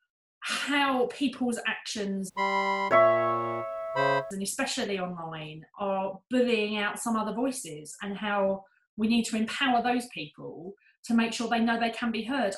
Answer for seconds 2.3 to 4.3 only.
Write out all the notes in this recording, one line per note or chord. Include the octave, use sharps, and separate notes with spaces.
G3 B5 C6
A#2 C#5 E5 C#6
C#3 C5 B5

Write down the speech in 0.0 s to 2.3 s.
how people's actions,